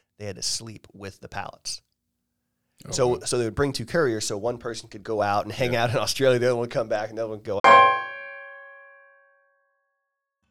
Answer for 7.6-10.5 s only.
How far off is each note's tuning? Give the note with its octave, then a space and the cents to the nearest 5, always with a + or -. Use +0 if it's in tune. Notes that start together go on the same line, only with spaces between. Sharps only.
C#5 +0 G5 +0 C6 +15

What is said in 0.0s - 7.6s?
They had to sleep with the pallets. So, so they would bring two couriers, so one person could go out and hang out in Australia, the other one would come back, and the other one would go